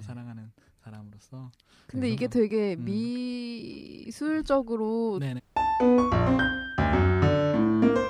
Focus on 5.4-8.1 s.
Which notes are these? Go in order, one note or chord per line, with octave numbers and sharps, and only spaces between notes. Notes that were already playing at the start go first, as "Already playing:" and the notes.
A5
B3
C#6
A#1
C4
G6
D2
F#2
D3
A2
A#3
C5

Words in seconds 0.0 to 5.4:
사랑하는 사람으로서. 근데 이게 되게 음. 미술적으로 네네.